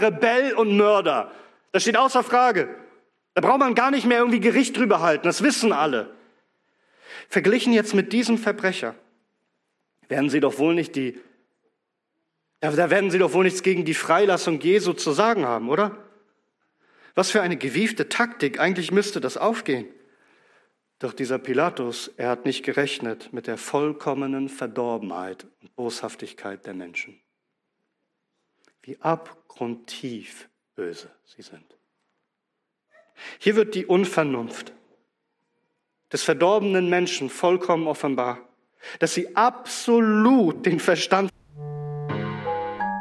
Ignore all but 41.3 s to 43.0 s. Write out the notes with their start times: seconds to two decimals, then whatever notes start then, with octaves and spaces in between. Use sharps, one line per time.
41.49 D3
42.09 G#2 F3 G#3
42.45 B4 G#5
42.80 G3 G#5 A#5 G#6